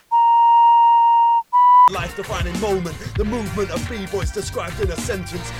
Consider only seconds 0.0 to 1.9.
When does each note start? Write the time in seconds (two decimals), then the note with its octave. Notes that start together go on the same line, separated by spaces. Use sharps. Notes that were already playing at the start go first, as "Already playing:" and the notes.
0.12 A#5
1.53 B5